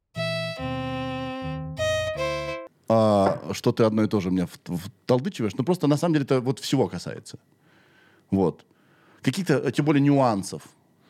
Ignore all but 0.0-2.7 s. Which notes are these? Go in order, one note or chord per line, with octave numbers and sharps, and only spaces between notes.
A#2 E3 E5
D#2 B2 C4
F1 D#2 D#3
A#1 F#2 A#2 D#5
D2 E4 C5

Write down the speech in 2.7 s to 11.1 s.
а, что ты одно и то же мне вталдычиваешь, но просто на самом деле это вот всего касается. Вот. Каких-то, э, тем более, нюансов.